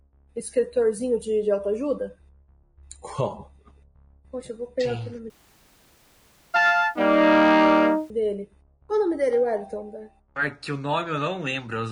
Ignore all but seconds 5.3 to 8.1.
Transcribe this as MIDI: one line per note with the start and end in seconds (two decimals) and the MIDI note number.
6.55 6.88 77
6.55 6.88 81
6.98 7.90 55
6.98 7.90 58
6.98 8.02 63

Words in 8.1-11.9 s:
dele. Qual é o nome dele, Wellington? Ah, que o nome eu não lembro.